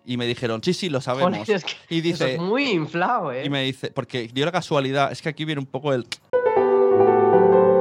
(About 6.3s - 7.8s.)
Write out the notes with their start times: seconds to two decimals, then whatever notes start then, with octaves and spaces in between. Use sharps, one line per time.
6.33 B4
6.46 A4
6.56 B3 G4
6.91 F#4
6.94 A2
7.00 G4
7.07 F#4 A4
7.33 F#3 G4 B4
7.43 B4
7.52 A4 C5